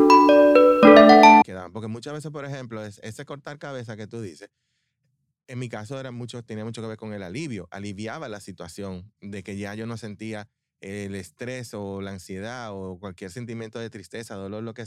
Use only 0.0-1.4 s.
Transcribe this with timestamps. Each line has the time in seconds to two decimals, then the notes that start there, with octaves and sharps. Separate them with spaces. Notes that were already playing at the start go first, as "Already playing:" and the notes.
Already playing: D4 F#4 A4
0.10 B5
0.29 D5
0.55 B4
0.83 A3 D4 A4 D5
0.97 E5
1.09 F#5
1.23 A5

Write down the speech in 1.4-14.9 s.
quedaban. Porque muchas veces, por ejemplo, ese cortar cabeza que tú dices, en mi caso era mucho, tenía mucho que ver con el alivio. Aliviaba la situación de que ya yo no sentía el estrés o la ansiedad o cualquier sentimiento de tristeza, dolor, lo que